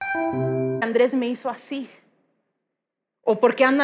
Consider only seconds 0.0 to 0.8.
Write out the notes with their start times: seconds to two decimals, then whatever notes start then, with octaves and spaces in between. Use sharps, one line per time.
0.01 G5
0.15 E4
0.33 C3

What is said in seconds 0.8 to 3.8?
Andrés me hizo así o porque anda